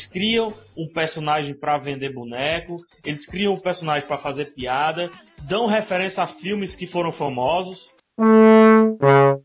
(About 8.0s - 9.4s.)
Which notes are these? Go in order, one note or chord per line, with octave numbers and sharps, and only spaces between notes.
A3
C#3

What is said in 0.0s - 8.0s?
criam um personagem pra vender boneco, eles criam um personagem pra fazer piada, dão referência a filmes que foram famosos,